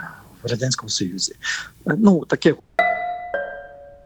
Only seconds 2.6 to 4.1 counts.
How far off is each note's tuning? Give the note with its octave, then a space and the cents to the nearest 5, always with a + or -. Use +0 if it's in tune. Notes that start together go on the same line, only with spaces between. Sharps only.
F5 +30
C#5 +40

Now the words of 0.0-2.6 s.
в Радянському Союзі. Е, Ну, таких